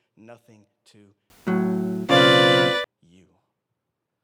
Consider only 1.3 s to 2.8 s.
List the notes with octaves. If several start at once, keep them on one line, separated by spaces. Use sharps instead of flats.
A2 F#3
B1 C#3 A#3 C4 F4 B4 D5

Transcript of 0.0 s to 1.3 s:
nothing to